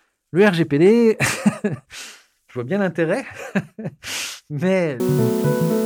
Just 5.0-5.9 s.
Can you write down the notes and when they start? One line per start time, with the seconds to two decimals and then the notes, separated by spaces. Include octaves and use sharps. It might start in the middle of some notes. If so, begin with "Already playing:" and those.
Already playing: F#3 B3
5.08 D3
5.18 B2 A3
5.44 D3 B4
5.61 E3
5.70 A3